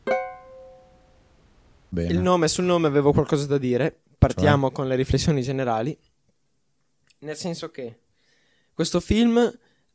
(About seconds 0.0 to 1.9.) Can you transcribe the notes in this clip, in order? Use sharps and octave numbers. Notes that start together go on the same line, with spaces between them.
C5 F#5